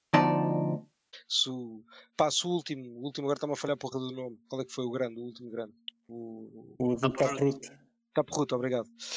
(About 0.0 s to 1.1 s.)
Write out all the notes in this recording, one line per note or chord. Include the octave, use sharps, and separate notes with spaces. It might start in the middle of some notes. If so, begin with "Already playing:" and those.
D2 B2 F3 D#4 D5 A5